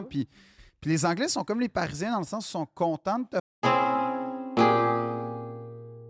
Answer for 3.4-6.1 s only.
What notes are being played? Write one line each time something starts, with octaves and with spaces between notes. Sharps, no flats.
C4 C#4 E4 G#4
A#2 G4 G#4